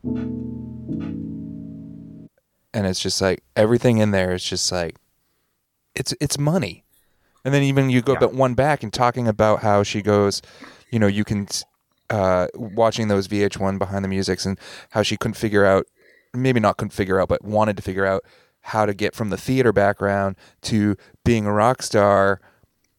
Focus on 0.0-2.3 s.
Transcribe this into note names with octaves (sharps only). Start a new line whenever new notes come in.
E2 B2 A3 D#4 A4
F#2 E3 A3 D#4